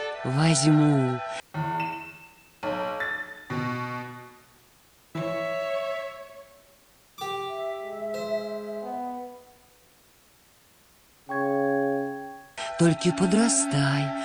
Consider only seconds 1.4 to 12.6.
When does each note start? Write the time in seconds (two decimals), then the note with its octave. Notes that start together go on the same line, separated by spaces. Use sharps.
1.54 E2
1.80 E7
2.63 B1
3.00 A6
3.50 B2
5.15 E3 C#5 E5
7.18 G4 D6
7.48 E5
7.83 G#3
8.14 C5
8.83 B3
11.29 C#3 G5 C#6 G#6